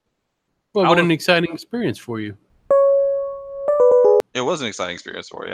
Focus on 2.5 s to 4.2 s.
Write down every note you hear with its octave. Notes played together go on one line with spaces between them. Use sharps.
C#5
D5
B4
B4
G#4